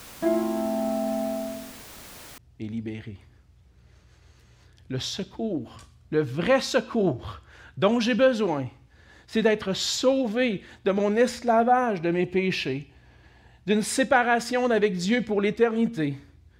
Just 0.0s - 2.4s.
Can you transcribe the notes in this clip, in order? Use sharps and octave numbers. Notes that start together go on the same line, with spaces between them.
A3 C4 E4 F4